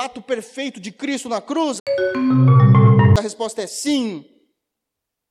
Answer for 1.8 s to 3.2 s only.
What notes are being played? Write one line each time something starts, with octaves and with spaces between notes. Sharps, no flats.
C#5
F#4
C4
C3
A#2
G3
A2
A2
G2